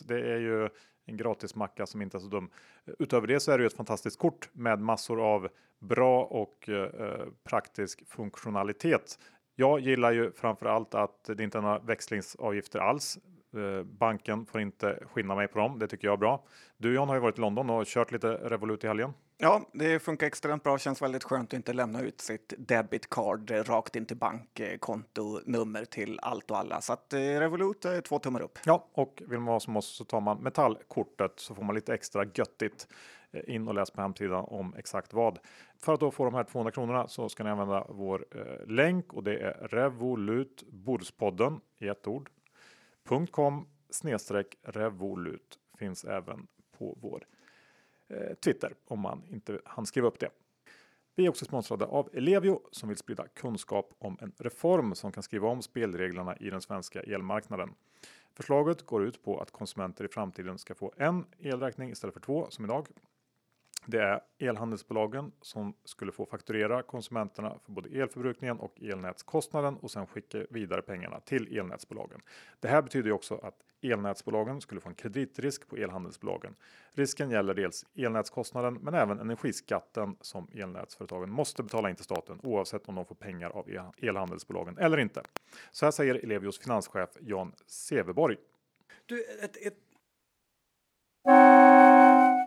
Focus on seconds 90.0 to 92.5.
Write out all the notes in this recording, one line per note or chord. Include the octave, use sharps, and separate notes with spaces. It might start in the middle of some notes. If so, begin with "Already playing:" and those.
C4 D#4 C#5 F#5